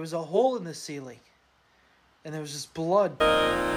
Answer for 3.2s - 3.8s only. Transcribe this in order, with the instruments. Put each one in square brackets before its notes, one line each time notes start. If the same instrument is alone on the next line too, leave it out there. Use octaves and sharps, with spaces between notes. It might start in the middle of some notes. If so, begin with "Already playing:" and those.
Already playing: [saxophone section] A#2 F3 C4 D#4 A#4 D#5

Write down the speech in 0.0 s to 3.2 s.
was a hole in the ceiling, and there was just blood